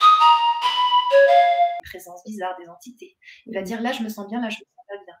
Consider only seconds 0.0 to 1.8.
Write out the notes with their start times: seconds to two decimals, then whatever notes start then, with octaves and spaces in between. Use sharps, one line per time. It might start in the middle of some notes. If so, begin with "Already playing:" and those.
0.01 D#6
0.20 A#5
0.62 B5
1.11 C#5
1.27 F5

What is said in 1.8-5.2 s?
présences bizarres, des entités. Il va dire là je me sens bien, là je me sens pas bien.